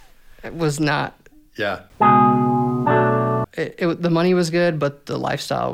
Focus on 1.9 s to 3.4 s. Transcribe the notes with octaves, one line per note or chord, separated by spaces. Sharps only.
C#2 B2 G#3 G#4
B1 B2 F#3 A3 D4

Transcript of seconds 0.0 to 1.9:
was not, yeah.